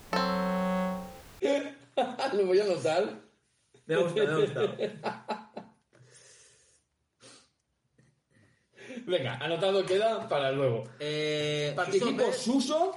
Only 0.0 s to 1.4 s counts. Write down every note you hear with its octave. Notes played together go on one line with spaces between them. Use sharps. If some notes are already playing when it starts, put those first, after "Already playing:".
F#3 C4 A4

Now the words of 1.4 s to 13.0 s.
lo voy a anotar. Me gusta, me gusta. Venga, anotado queda para luego. Eh, Participo Suso, Suso.